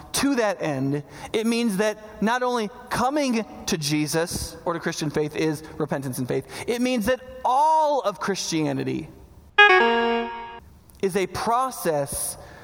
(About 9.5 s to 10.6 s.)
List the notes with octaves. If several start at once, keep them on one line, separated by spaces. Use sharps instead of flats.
G#4
F#4
A#3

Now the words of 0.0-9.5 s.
to that end, it means that not only coming to Jesus or to Christian faith is repentance and faith, it means that all of Christianity